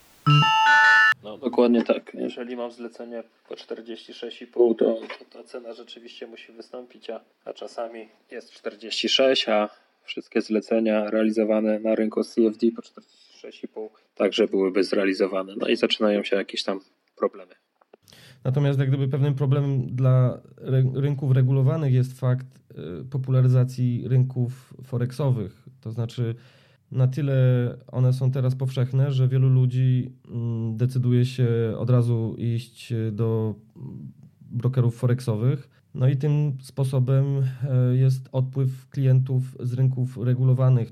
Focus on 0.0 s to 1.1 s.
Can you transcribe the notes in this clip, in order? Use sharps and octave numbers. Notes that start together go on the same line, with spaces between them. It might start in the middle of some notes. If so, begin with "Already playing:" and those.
D3 E6 F7
A5
F#6 A6
F#6 A6 A#6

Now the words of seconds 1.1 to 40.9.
No dokładnie tak. Jeżeli mam zlecenie po 46,5, to, to ta cena rzeczywiście musi wystąpić, a, a czasami jest 46, a wszystkie zlecenia realizowane na rynku CFD po 46,5 także byłyby zrealizowane. No i zaczynają się jakieś tam problemy. Natomiast jak gdyby pewnym problemem dla rynków regulowanych jest fakt y, popularyzacji rynków forexowych. To znaczy na tyle one są teraz powszechne, że wielu ludzi mm, decyduje się od razu iść do brokerów forexowych. No i tym sposobem e, jest odpływ klientów z rynków regulowanych.